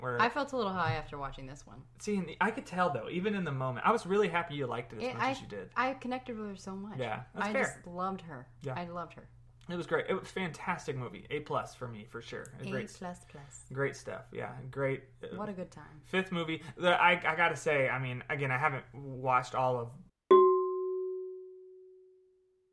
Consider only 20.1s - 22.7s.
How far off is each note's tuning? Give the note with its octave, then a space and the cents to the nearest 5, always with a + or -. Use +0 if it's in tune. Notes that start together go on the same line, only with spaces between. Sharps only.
F#4 +10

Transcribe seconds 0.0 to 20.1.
Where I felt a little high after watching this one. see, I could tell though, even in the moment, I was really happy you liked it as It- much I, as you did. I connected with her so much. Yeah, that's I fair. just loved her. Yeah. I loved her. It was great. It was a fantastic movie. A plus for me for sure. A Great, plus plus. great stuff. Yeah, great. uh, What a good time. fifth movie the, I, I gotta say i mean again i haven't watched all of